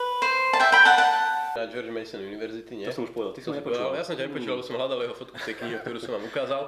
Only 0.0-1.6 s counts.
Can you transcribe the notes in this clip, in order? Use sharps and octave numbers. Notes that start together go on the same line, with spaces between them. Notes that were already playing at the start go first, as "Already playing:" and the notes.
Already playing: B4
C5
A5
E5 G5
G5 B5
F#5 A5
F#5 A5